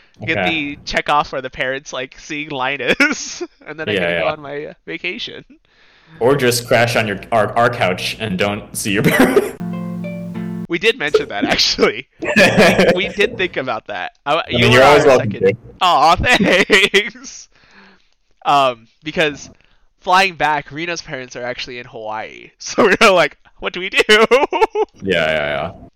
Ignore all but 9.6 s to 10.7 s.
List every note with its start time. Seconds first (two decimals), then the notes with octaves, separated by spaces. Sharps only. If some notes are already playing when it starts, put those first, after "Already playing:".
Already playing: A2 F3 A3
9.73 C5
10.04 D5
10.34 A2 F3 A3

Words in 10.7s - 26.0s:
We did mention that actually. We did think about that. I, I you mean, you're always welcome. Aw, thanks. Um, because flying back, Rena's parents are actually in Hawaii, so we were like, "What do we do?" Yeah, yeah, yeah.